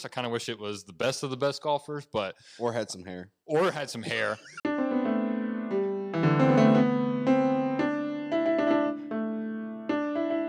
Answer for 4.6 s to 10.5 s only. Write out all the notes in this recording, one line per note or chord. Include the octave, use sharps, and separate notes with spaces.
D4
C4
B3
A3
G3
E3
D3
C4
B3
A3
B3
C4
D4
E4
E4
D4
E4
D4
A3
D4
E4
E4